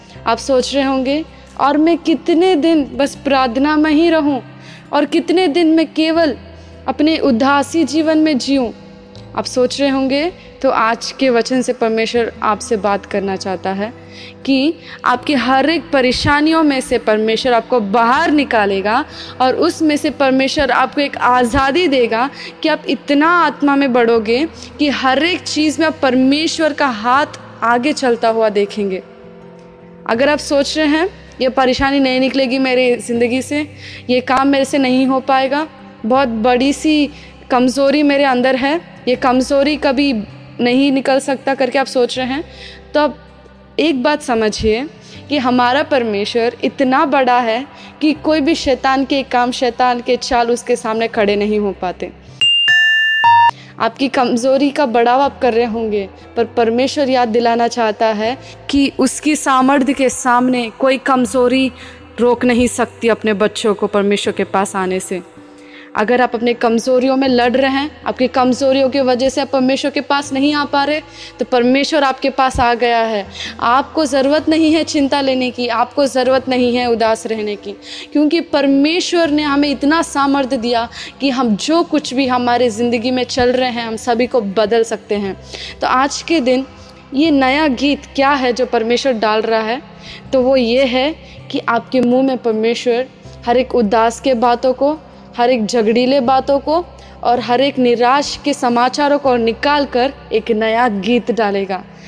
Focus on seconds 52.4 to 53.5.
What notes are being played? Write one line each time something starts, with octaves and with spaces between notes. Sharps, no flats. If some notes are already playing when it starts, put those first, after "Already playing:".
F7
A6
A#5